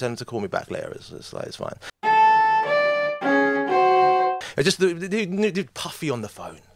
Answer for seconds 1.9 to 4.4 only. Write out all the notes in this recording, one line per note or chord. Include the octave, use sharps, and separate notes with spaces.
A4
D5
C#4 G#4
F#4 C5